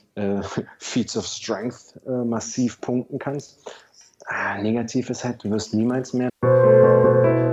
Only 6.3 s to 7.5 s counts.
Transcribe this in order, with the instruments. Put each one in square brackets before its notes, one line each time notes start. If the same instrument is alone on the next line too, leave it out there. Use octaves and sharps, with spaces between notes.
[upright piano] B2 [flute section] C5
[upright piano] A3
B2
B2
E4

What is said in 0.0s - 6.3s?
äh, Feats of Strength äh, massiv punkten kannst. Ah, negativ ist halt, du wirst niemals mehr